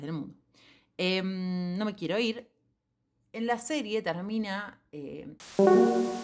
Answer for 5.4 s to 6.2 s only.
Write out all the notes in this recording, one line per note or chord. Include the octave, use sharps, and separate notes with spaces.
G3
F#4
A#3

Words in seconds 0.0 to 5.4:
del mundo. Em, no me quiero ir. En la serie termina, eh,